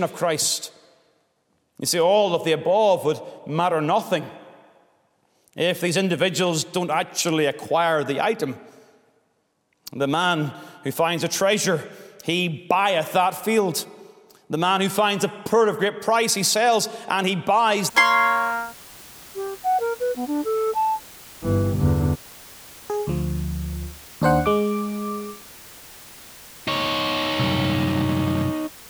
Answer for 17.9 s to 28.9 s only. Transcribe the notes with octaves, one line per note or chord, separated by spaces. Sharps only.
A#3 C#5 C6
G4
F#5
A#4
B4
B3
D4
A4
A5
G1 E3
E2 D3
G#4
D2 F3
D#2 D4 C5 F#5
G#3 D6
D#4 C#5
C2 F#2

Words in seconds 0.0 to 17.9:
of Christ. You see, all of the above would matter nothing if these individuals don't actually acquire the item. The man who finds a treasure, he buyeth that field. The man who finds a pearl of great price, he sells and he buys